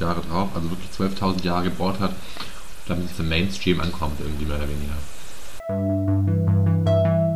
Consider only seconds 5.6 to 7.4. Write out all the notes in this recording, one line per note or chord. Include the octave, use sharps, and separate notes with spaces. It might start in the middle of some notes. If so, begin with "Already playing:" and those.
Already playing: E5
G2
G2
G2
E3
G2
E3
G2 E5
E3